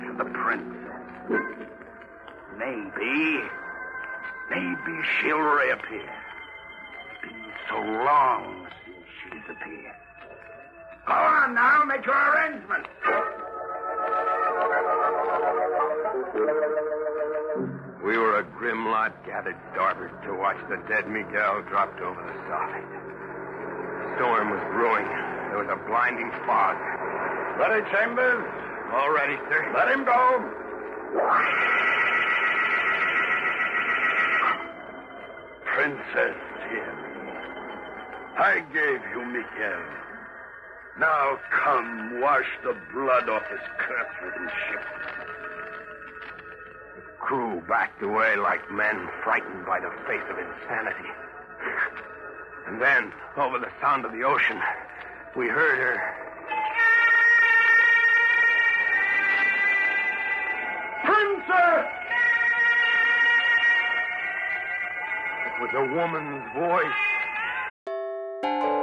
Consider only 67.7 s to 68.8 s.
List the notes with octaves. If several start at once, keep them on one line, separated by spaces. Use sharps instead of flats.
G4 E5
D4 C5 F#5 G#5 A5
A4 B4 C#5 D5 G#5 C6